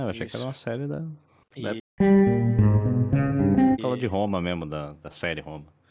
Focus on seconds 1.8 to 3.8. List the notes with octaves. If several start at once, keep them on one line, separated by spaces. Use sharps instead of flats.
G3
A#2
G#2
B2
C#3
G2
C4